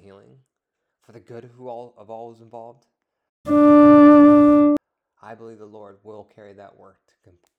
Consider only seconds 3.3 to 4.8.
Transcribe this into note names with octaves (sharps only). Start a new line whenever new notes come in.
D4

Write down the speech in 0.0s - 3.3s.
healing, for the good of all, of all who's involved,